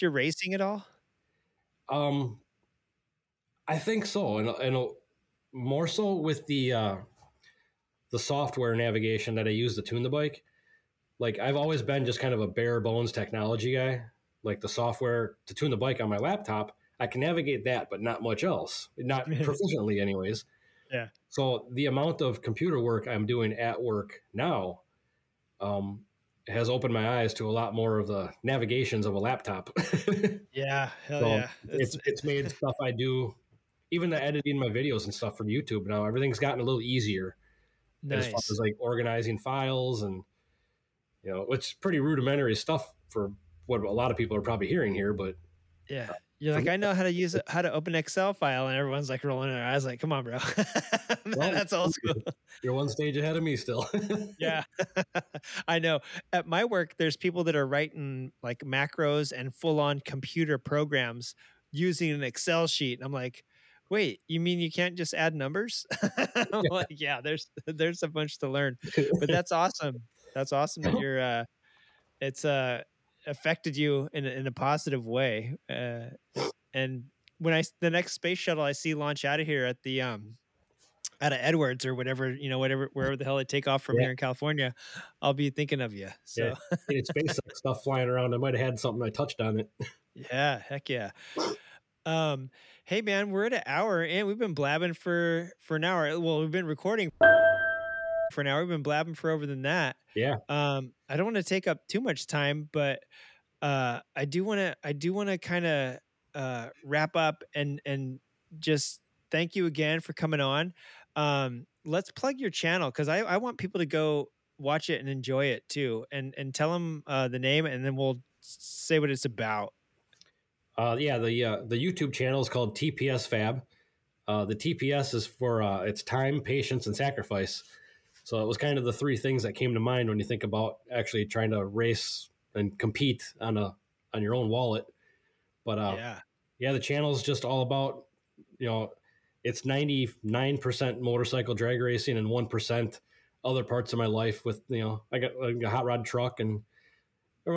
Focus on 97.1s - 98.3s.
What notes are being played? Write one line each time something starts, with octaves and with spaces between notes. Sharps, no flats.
E5 G6